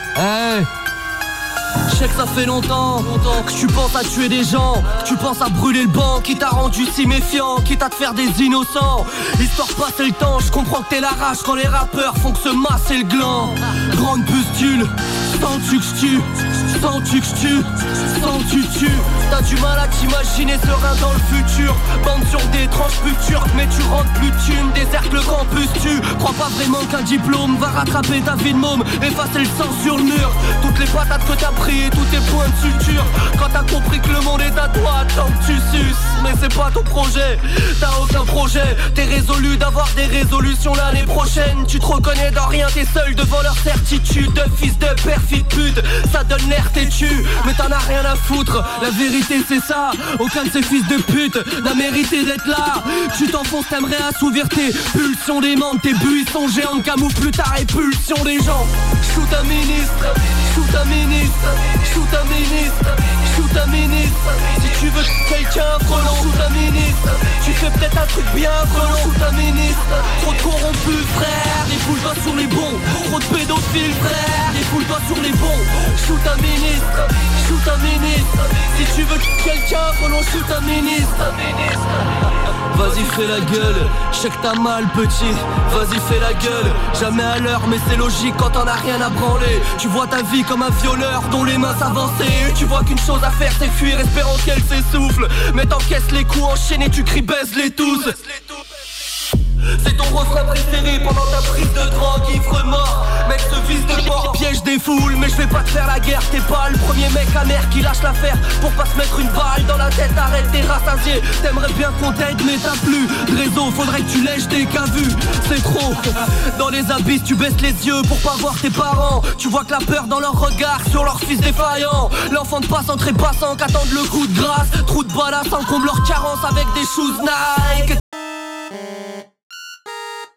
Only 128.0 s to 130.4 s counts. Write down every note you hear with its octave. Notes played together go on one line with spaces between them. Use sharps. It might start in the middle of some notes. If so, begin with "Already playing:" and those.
D#4 E5 A5
G3 G#3
F6 F#6
G#4 A#4 A#5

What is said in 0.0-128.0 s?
ah. Hey. Je sais que ça fait longtemps, que tu penses à tuer des gens, tu penses à brûler le banc qui t'a rendu si méfiant, quitte à te faire des innocents. Histoire de passer le temps, je comprends que t'es la rage quand les rappeurs font que se masser le gland. Grande pustule, sens-tu que sens-tu que je tue, sens-tu tues. T'as du mal à t'imaginer serein dans le futur. Bande sur des tranches plus turques, mais tu rentres plus de thunes, déserte le campus, tu crois pas vraiment qu'un diplôme va rattraper ta vie de môme, effacer le sang sur le mur. Toutes les patates que t'as pris et tous tes points de suture. Quand t'as compris que le monde est à toi, tant que tu suces. Mais c'est pas ton projet, t'as aucun projet. T'es résolu d'avoir des résolutions l'année prochaine. Tu te reconnais dans rien, t'es seul devant leur certitude. De fils de père, fils de pute, ça donne l'air têtu. Mais t'en as rien à foutre, la vérité c'est ça. Aucun de ces fils de pute n'a mérité d'être là. Tu t'enfonces, t'aimerais assouvir tes pulsions des membres. Tes buissons géants camouflent ta répulsion des gens. Shoot un ministre, shoot un ministre, shoot un ministre, shoot un ministre. Si tu veux quelqu'un, prenons shoot un ministre. Tu fais peut-être un truc bien, prenons shoot un ministre. Trop de corrompus, frère, les poules doigts sur les bons. Trop de pédophiles, frère, sur les bons. Shoot ministre, shoot un ministre. Si tu veux quelqu'un, prenons shoot un ministre. Vas-y fais la gueule, que t'as mal petit Vas-y fais la gueule, jamais à l'heure mais c'est logique quand t'en as rien à branler Tu vois ta vie comme un violeur dont les mains s'avancer Tu vois qu'une chose à faire c'est fuir espérant qu'elle s'essouffle Mais t'encaisses les coups enchaînés tu cries baise-les tous c'est ton refrain préféré pendant ta prise de drogue, ivre mort. Mec ce fils de mort piège des foules Mais je vais pas te faire la guerre, t'es pas le premier mec amer qui lâche l'affaire. Pour pas se mettre une balle dans la tête, arrête tes rassasiés. T'aimerais bien qu'on t'aide mais t'as plus de Faudrait que tu lèches tes cas c'est trop. Dans les abysses tu baisses les yeux pour pas voir tes parents. Tu vois que la peur dans leur regard sur leur fils défaillant. L'enfant de passant très passant qu'attendent le coup de grâce. Trou de balasse en comble leur carence avec des shoes Nike.